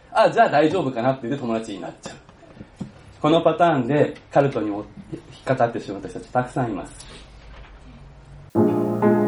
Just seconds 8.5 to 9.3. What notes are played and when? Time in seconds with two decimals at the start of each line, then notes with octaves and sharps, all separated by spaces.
8.55 A#1 A#2 G#3
9.02 A#2 G#3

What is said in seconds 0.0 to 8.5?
あ、じゃあ大丈夫かなって言って友達になっちゃう。このパターンでカルトに引っかかってしまう私たちたくさんいます。